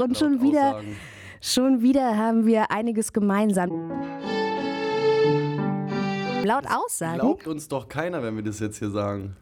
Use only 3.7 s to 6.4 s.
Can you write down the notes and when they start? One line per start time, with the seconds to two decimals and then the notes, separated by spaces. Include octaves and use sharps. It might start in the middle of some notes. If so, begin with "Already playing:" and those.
Already playing: E3
3.90 C#4
4.24 G3 A4
4.57 C#4 A4
4.91 C#3
5.24 D3
5.58 G3
5.91 G3 G4
6.26 B3